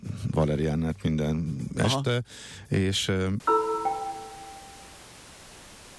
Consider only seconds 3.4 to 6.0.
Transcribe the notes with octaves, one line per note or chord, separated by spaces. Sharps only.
E4 A4 A#5 B5 E6
G5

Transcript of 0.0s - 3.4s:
Valeriánát minden Aha. este, és